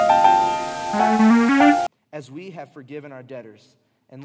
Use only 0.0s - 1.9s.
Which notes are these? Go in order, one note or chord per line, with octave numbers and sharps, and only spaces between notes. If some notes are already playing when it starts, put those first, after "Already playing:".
Already playing: D#5 F5
G5 A5
G5 A5
G#3
A3 F#5 G#5
A3
A#3
C#4
D4 F5 G5